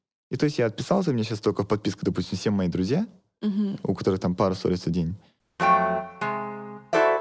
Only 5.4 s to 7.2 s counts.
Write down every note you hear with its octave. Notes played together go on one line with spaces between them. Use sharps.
F2 F#3 A3 G5
C3 G#3
E4 F#4 A4 C5 D5 E5